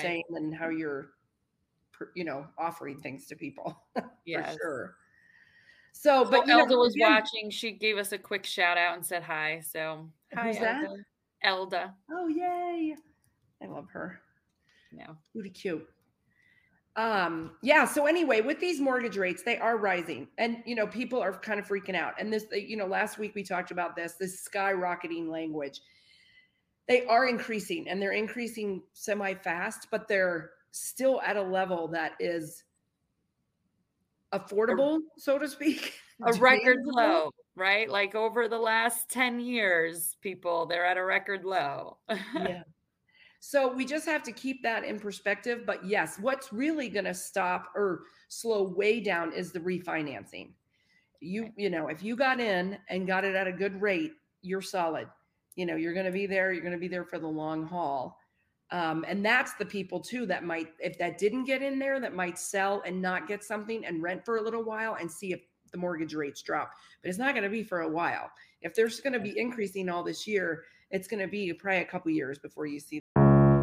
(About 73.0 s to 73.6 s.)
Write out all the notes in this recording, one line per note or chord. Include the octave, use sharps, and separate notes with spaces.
C#2